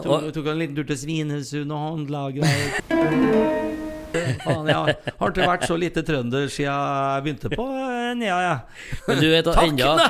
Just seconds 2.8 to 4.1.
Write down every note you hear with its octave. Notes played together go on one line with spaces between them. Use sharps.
E4
D#3
C4
A3
D#4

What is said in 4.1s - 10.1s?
Faen, jeg har ikke vært så lite trønder siden jeg begynte på eh, Nea, jeg. Men du vet at enda,